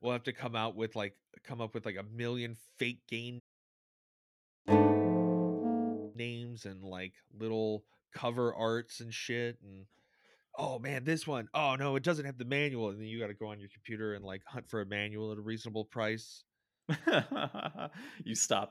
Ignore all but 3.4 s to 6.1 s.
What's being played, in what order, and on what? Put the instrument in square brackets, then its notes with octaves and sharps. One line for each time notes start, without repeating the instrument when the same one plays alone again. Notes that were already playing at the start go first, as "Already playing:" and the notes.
[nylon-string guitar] G#2 A3 B3 [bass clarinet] D4
[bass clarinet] F3
A#3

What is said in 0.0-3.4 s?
we'll have to come out with like come up with like a million fake game